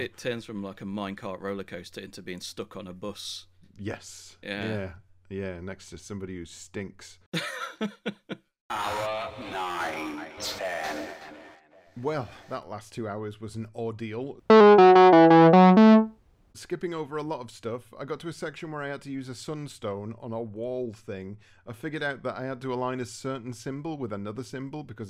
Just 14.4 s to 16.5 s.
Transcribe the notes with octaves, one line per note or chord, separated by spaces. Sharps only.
A3
G#3
F#3
F#3
E3
E3
F#3
A3